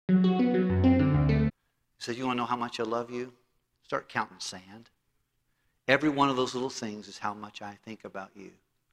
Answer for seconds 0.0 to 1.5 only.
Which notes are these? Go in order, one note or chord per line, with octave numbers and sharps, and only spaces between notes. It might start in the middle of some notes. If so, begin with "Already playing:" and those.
F#3
F#4
B3
F#3
F#2
C4
D3
D2
A3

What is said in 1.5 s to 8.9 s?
He says, You want to know how much I love you? Start counting sand. Every one of those little things is how much I think about you.